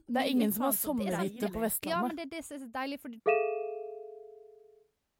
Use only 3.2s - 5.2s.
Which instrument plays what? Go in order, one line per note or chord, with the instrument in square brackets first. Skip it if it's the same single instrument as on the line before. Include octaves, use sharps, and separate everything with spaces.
[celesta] G#4 A4 E5 F5 D#7 E7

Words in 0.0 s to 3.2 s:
Det er ingen som har sommerhytte på Ja, men det det er så deilig, for